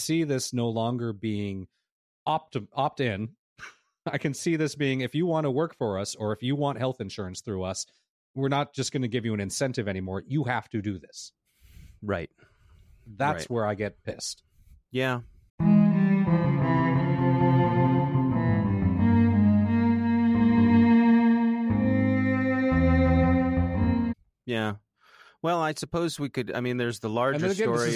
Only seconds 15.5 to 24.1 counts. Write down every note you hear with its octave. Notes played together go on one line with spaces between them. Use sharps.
E3 G#3
G3
E3 F3
C#3
C3 E3
C3
C#3 F3
C3
C3
A#2
C3
C#3
C3
A#2 E3
G#2
G2 G3
F2
G2 A#3
G#3
A#3
A#3
G#2
G2
G#2 C4
E2
E2
F2
F2
G2 A#3
F2